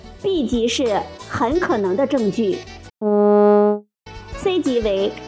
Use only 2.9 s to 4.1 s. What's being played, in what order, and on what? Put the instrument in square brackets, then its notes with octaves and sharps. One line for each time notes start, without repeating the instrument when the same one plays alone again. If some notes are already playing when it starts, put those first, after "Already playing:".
[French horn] G#3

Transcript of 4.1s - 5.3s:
，C 级为